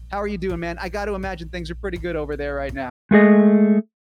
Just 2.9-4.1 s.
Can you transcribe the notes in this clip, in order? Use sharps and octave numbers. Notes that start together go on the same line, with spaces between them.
G#3 A3 G#4 D#5